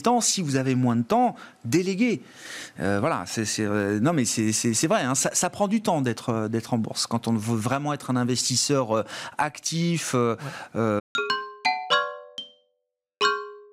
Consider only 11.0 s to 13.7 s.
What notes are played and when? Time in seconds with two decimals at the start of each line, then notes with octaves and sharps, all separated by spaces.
11.15 G#4 F6
11.30 C6 G6
11.65 F#5 A5 D7
11.90 B4 D5 C6 C#6 F6 G#6
12.38 G7
13.21 G#4 C6 C#6 F6 G6